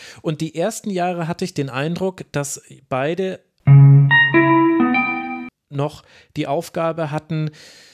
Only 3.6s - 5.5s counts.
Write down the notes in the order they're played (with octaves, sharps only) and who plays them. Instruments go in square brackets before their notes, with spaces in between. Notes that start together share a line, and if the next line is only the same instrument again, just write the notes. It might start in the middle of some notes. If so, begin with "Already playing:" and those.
[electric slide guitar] C#3
A#5
E4
B3
G5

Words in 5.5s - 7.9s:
noch die Aufgabe hatten,